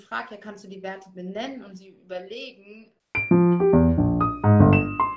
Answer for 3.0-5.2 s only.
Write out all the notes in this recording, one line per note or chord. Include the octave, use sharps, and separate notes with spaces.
D7
F3
G4
E2
A#1
D#6
G#2
G1
E7
C6